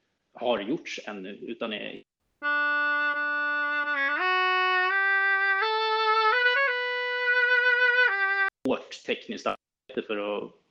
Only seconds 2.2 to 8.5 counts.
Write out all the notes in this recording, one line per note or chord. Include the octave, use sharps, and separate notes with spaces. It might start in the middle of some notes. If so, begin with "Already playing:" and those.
D4
D4
D4
C#4
D4
F#4
G4
A4
B4
B4
C#5
B4
G4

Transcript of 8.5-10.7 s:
hårt tekniskt arbete för att